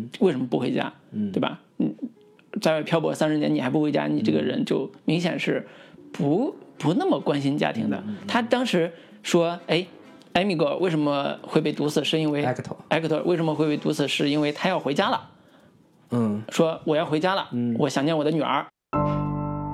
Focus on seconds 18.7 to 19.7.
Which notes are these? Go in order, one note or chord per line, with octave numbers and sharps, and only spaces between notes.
G1 G2 D3 C6 E6